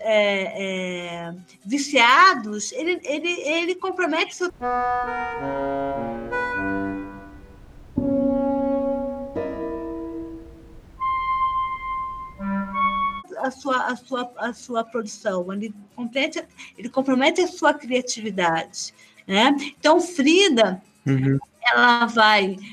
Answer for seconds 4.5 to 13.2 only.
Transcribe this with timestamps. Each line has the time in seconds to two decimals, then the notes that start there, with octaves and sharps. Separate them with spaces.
4.61 B3
5.06 A#4
5.38 C#3
5.95 A#2
6.31 B4
6.55 G2
7.98 B3 C#4
9.35 E4 A#4 D5 D#5
11.01 C6
12.34 G3
12.73 C#6